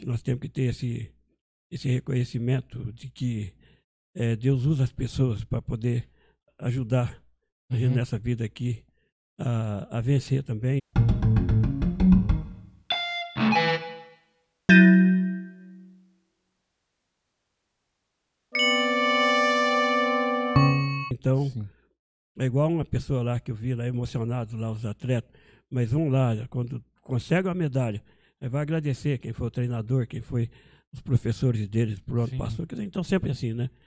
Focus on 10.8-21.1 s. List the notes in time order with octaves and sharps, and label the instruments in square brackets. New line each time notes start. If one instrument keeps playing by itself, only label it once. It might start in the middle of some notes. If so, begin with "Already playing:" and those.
[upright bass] A#2
G#3
A2
F2
A2
C#3
F3
F#3
G#2
D#3
[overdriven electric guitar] F5
C2 A3
B4 G#5
[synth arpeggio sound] F#3 E4 G6 A6 A#6 D#7
[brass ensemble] B3 C4 [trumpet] D5 [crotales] C#7 F#7
[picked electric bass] C#3 [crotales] C#6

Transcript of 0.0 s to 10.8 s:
nós temos que ter esse, esse reconhecimento de que eh, Deus usa as pessoas para poder ajudar a gente Uhum. nessa vida aqui a, a vencer também.